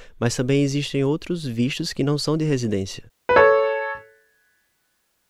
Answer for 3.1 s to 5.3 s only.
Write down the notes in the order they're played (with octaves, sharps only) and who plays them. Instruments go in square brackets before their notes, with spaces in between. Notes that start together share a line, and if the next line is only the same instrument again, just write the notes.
[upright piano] B4
A4 C#5